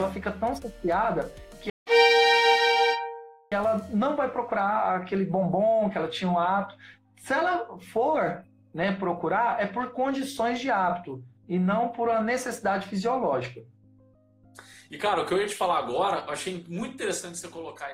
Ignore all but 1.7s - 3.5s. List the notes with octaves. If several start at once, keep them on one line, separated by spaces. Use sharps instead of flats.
A#4 G5